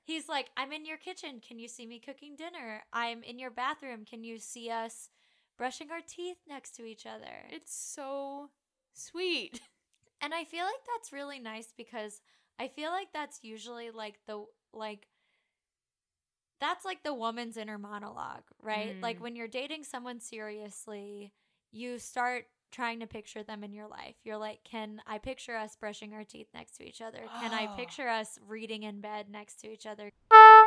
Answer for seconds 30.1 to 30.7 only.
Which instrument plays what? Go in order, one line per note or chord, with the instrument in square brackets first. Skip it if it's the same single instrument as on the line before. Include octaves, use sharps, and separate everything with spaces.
[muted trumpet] A4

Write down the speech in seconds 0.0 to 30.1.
He's like, I'm in your kitchen. Can you see me cooking dinner? I'm in your bathroom. Can you see us brushing our teeth next to each other? It's so sweet. And I feel like that's really nice because I feel like that's usually like the like that's like the woman's inner monologue, right? Mm. Like when you're dating someone seriously, you start trying to picture them in your life. You're like, can I picture us brushing our teeth next to each other? Can I Oh. picture us reading in bed next to each other?